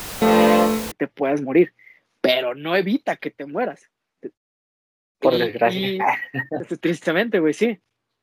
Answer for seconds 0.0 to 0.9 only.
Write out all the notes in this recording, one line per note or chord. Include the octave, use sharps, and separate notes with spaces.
G2 F3 A3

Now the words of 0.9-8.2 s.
te puedas morir, pero no evita que te mueras. Por desgracia. y- este, tristemente, güey, sí.